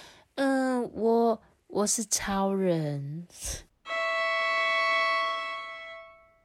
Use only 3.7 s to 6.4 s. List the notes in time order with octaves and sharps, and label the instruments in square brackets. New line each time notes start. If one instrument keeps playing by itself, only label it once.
[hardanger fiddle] E5 C#6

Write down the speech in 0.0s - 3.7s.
：“嗯，我我是超人。”